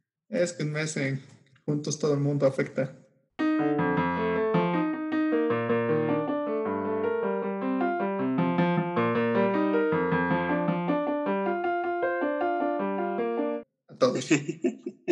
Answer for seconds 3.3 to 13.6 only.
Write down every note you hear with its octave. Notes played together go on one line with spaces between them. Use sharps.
D#4
D3
F2
F2
A3
A3
F3
D#4
D#4
D#4
A#3
A#2
A#2
D#3
D4
D4
A3
G2
A3
A#4
G3
G3
C4
F4
G3
C3
F3
F3
F3
A#2
A#2
G3
D#4
A#4
F2
F2
F3
D4
F3
D4
D4
G3
F4
F4
F4
C5
D4
F4
D4
G3
F4
A#3
D4